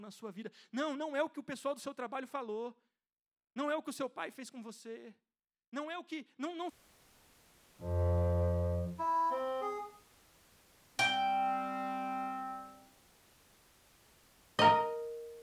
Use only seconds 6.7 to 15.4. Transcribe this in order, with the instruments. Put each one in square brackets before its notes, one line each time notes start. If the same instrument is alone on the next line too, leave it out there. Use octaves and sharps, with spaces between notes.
[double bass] F2
[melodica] E4
C4
G#4
[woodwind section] G3 C4 [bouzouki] G5
[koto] A#4 D#5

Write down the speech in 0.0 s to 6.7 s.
na sua vida. Não, não é o que o pessoal do seu trabalho falou. Não é o que o seu pai fez com você. Não é o que, não, não